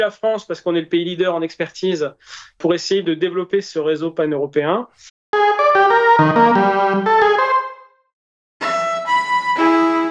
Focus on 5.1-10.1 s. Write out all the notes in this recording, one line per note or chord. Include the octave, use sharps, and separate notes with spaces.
G#4
D5
G4
A#4
D#3
A#3
G3
A4
G#4
C5
E5
B5
E4 G#4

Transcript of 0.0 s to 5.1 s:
la France parce qu'on est le pays leader en expertise pour essayer de développer ce réseau pan-européen.